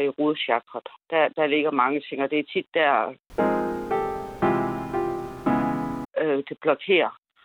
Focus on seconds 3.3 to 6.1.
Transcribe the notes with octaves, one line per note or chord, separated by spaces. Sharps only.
F3 G#3 C4 D#4 G#4 A#4
G4 A4
C3 E3 G#3 F4 G4
F4 G4
C#3 E3 G#3 B3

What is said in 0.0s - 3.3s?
i rodchakret. Der, der ligger mange ting, og det er tit der,